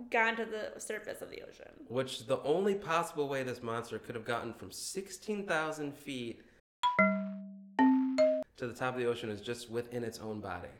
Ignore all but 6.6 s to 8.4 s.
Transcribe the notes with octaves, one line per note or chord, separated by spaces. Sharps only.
B5
G3
C4
D#5